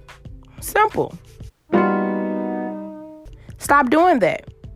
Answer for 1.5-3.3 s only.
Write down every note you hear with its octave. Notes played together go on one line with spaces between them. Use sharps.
G3 A#3 B3 D#4 F4 F#4